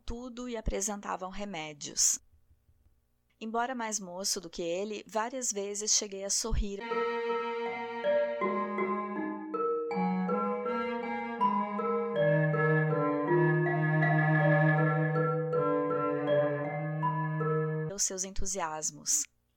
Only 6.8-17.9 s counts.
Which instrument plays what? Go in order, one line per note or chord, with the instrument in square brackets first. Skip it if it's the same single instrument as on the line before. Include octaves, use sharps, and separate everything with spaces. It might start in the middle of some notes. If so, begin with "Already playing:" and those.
Already playing: [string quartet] A#3
[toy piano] A#4
A#4
F#5
D5
[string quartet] G#3 [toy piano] F#4
[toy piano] F#4
D#4
A#4
[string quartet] F#3 [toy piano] G#5
[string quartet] G#3 [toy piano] B4
[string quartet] A#3 [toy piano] B4
[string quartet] A#3 [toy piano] G#5
[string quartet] G#3 [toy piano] B5
[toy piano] A#4
[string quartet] D#3 [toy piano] D5
[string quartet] D#3 [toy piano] A#4
[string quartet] D3 [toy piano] B4
[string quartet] D#3 [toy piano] F4
[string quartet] D#3 [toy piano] F5
[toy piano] F5
D5
B4
B4
[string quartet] D3 [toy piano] B4
[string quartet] D3 [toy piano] B4
[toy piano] D5
[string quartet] D#3 [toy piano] F#5
[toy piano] B5
A#4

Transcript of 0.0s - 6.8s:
tudo e apresentavam remédios. Embora mais moço do que ele, várias vezes cheguei a sorrir